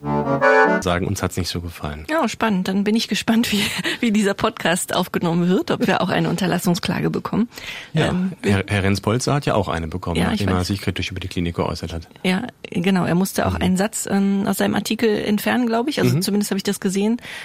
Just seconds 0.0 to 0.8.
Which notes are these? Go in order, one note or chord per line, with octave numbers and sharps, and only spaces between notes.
D2 D3
E2 C#3 A#3
C4 A4 B4 C#5 D5
F#3 A3 D4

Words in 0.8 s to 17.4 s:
sagen, uns hat's nicht so gefallen. Ja, spannend. Dann bin ich gespannt, wie, wie dieser Podcast aufgenommen wird, ob wir auch eine Unterlassungsklage bekommen. Ja, ähm, Herr, Herr Renz-Polzer hat ja auch eine bekommen, Ja, nachdem er sich kritisch über die Klinik geäußert hat. Ja, genau. Er musste auch einen Satz ähm, aus seinem Artikel entfernen, glaube ich. Also zumindest habe ich das gesehen.